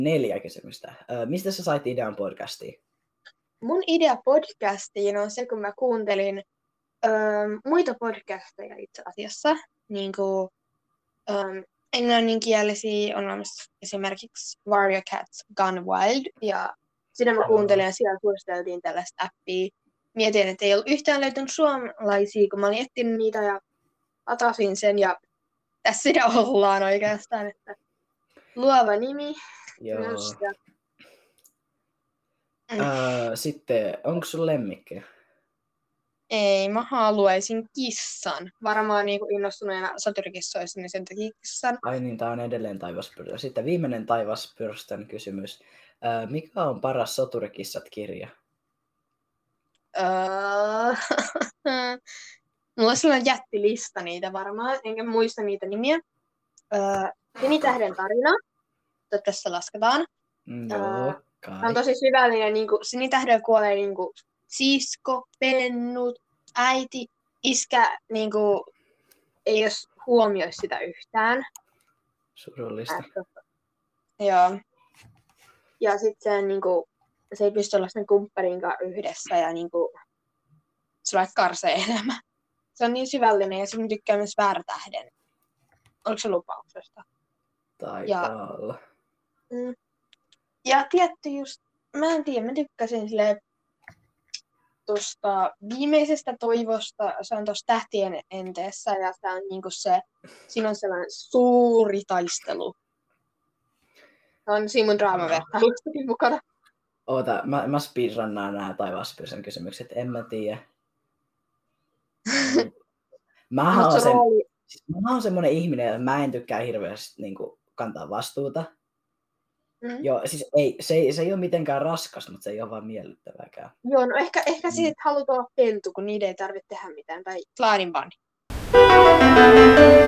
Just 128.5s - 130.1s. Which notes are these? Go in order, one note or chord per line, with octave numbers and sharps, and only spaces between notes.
G4 B4
F#4
E4
C4
B3 A4
C4
D4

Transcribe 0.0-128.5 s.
neljä kysymystä. Äh, mistä sä sait idean podcastiin? Mun idea podcastiin on se, kun mä kuuntelin öö, muita podcasteja itse asiassa, niin kuin öö, englanninkielisiä on olemassa esimerkiksi Wario Cats Gone Wild, ja sitä mä kuuntelin ja siellä suositeltiin tällaista appia. Mietin, että ei ollut yhtään löytynyt suomalaisia, kun mä olin etsinyt niitä ja latasin sen, ja tässä sitä ollaan oikeastaan, että luova nimi Joo. myös, ja Mm. Äh, sitten, onko sun lemmikki? Ei, mä haluaisin kissan. Varmaan niin kuin innostuneena soturikissoissa, niin sen takia kissan. Ai niin, tää on edelleen taivaspyrstön. Sitten viimeinen taivaspyrstön kysymys. Äh, mikä on paras soturikissat kirja? Öö... Mulla on sellainen jättilista niitä varmaan, enkä muista niitä nimiä. Öö... Sinitähden tarina. Toivottavasti se lasketaan. Joo, Se kai. on tosi syvällinen. Niin kuin, Sinitähdellä kuolee niin kuin, sisko, pennut, äiti, iskä. Niin kuin, ei jos huomioi sitä yhtään. Surullista. Että- Joo. Ja sitten se, niinku, se ei pysty olla sen kumppanin kanssa yhdessä ja niinku, se on karsee elämä. Se on niin syvällinen ja se tykkää myös väärätähden. Oliko se lupauksesta? Taitaa olla. Ja tietty just, mä en tiedä, mä tykkäsin sille tuosta viimeisestä toivosta, se on tuossa tähtien enteessä ja se on niinku se, siinä on sellainen suuri taistelu. Se on siinä mun draamavertailustakin mukana. Oota, mä, mä speedrunnaan nämä taivaspyrstön kysymykset, en mä tiedä. Mähän Mut on, se sen, rooli, siis mä oon semmoinen ihminen, että mä en tykkää hirveästi niin kuin, kantaa vastuuta. Mm. Joo, siis ei, se, ei, se ei ole mitenkään raskas, mutta se ei ole vaan miellyttävääkään. Joo, no ehkä, ehkä Mm. siitä haluat olla pentu, kun niiden ei tarvitse tehdä mitään. Tai klaanin bani.